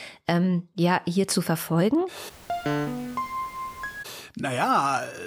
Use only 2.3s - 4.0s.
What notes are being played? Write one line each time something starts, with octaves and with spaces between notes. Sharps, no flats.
F5
D3
B3
C6
G#6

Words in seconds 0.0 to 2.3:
ähm, ja, hier zu verfolgen.